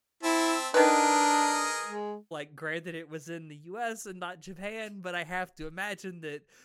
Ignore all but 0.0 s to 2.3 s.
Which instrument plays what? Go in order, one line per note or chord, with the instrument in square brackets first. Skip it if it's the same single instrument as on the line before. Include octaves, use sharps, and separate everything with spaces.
[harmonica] C4 E5 A5 [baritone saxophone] E4
[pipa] D#3 B4 [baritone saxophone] D4 [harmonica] G#4 A#4 D#5
[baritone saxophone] G#3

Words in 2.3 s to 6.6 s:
Like, granted, it was in the U.S. and not Japan, but I have to imagine that